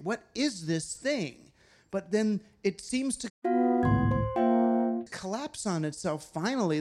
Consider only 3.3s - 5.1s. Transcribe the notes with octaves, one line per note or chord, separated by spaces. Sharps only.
B3 F4 F#4 F5
G#1 C#2 A2 C6 G#6
C5 C6
A#3 F4 C5 E5 G5